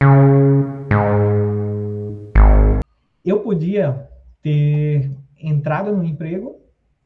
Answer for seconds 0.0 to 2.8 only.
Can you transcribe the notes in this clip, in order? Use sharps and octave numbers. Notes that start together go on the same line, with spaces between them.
C#3
G#2
G#1